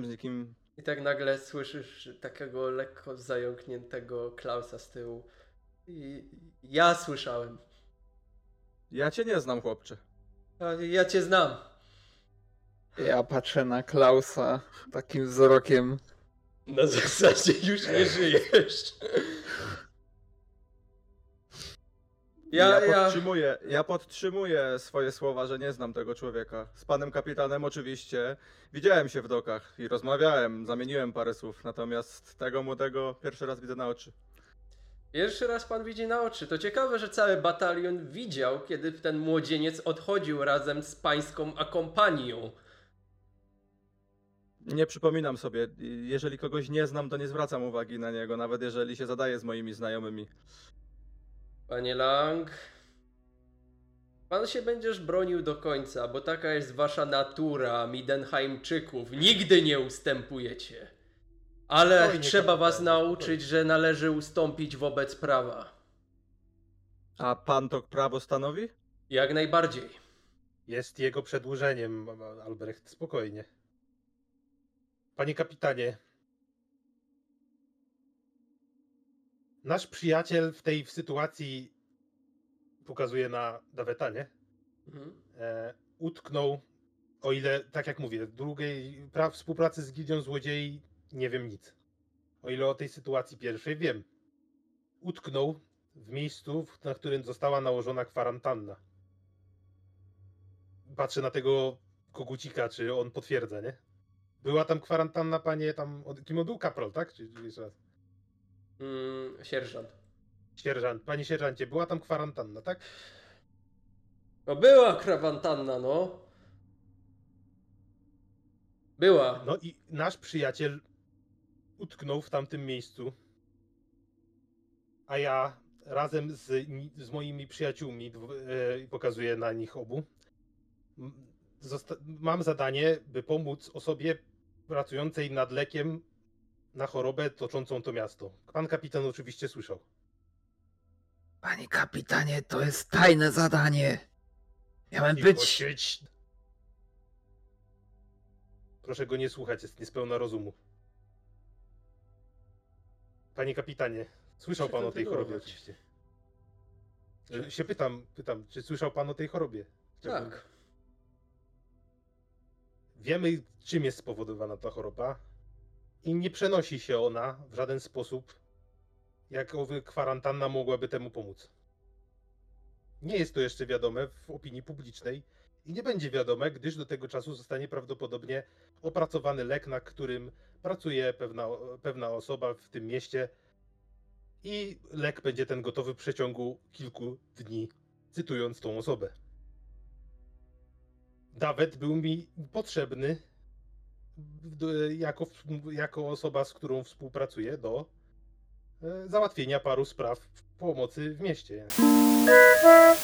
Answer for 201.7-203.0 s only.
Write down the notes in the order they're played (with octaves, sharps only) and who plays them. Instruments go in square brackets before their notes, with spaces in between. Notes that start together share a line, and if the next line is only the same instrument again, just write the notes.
[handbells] A#3 D4
[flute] B4 [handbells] D#5 G#6
[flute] E4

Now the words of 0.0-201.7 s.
z nikim. I tak nagle słyszysz takiego lekko zająkniętego Klausa z tyłu. I ja słyszałem. Ja cię nie znam, chłopcze. Ja cię znam. Ja patrzę na Klausa takim wzrokiem. Na zasadzie już nie żyjesz. Ja, Ja, podtrzymuję, ja podtrzymuję swoje słowa, że nie znam tego człowieka. Z panem kapitanem oczywiście widziałem się w dokach i rozmawiałem, zamieniłem parę słów, natomiast tego młodego pierwszy raz widzę na oczy. Pierwszy raz pan widzi na oczy. To ciekawe, że cały batalion widział, kiedy ten młodzieniec odchodził razem z pańską akompanią. Nie przypominam sobie, jeżeli kogoś nie znam, to nie zwracam uwagi na niego, nawet jeżeli się zadaje z moimi znajomymi. Panie Lang, pan się będziesz bronił do końca, bo taka jest wasza natura, Midenheimczyków. Nigdy nie ustępujecie. Ale Spokojnie, trzeba was kapitanie, nauczyć, że należy ustąpić wobec prawa. A pan to prawo stanowi? Jak najbardziej. Jest jego przedłużeniem, Albrecht, spokojnie. Panie kapitanie. Nasz przyjaciel w tej sytuacji pokazuje na Dawetanie. Mhm. E, utknął, o ile, tak jak mówię, drugiej pra, współpracy z Gildią Złodziei nie wiem nic. O ile o tej sytuacji pierwszej wiem. Utknął w miejscu, w- na którym została nałożona kwarantanna. Patrzę na tego Kogucika, czy on potwierdza, nie? Była tam kwarantanna, panie, tam, od- kim on był? Kaprol, tak? Czy, czy jeszcze raz? Mm, sierżant. Sierżant, panie sierżancie, była tam kwarantanna, tak? No była krawantanna, no. Była. No i nasz przyjaciel utknął w tamtym miejscu, a ja razem z, z moimi przyjaciółmi, e, pokazuję na nich obu, mam zadanie, by pomóc osobie pracującej nad lekiem na chorobę toczącą to miasto. Pan kapitan oczywiście słyszał. Panie kapitanie, to jest tajne zadanie. Miałem Cicho, być. siedź. Proszę go nie słuchać, jest niespełna rozumu. Panie kapitanie, słyszał pan o tej chorobie oczywiście. E, Się pytam, pytam, czy słyszał pan o tej chorobie? Chciałbym- Tak. Wiemy, czym jest spowodowana ta choroba i nie przenosi się ona w żaden sposób, jakowy kwarantanna mogłaby temu pomóc. Nie jest to jeszcze wiadome w opinii publicznej i nie będzie wiadome, gdyż do tego czasu zostanie prawdopodobnie opracowany lek, na którym pracuje pewna, pewna osoba w tym mieście i lek będzie ten gotowy w przeciągu kilku dni, cytując tą osobę. Dawet był mi potrzebny jako, jako osoba, z którą współpracuję do e, załatwienia paru spraw pomocy w mieście.